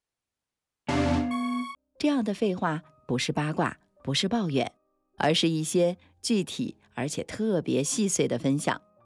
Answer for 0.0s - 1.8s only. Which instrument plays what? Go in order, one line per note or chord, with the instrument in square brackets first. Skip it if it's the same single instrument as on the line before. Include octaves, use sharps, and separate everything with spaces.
[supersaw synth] E2 C3 D4 [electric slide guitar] B3 C#5 F5
[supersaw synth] C#6